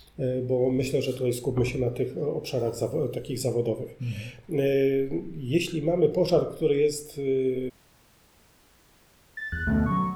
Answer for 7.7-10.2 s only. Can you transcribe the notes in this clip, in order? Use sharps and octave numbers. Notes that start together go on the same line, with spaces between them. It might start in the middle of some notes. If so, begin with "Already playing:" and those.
A6
E2 F#6
D2 B2 A3 C#4
B2 F#3 C#6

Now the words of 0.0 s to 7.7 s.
Bo myślę, że tutaj skupmy się na tych obszarach takich zawodowych. Jeśli mamy pożar, który jest